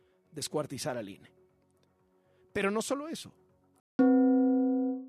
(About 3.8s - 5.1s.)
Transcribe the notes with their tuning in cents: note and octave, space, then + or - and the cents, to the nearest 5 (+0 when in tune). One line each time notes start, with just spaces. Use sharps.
C4 +0 B4 +0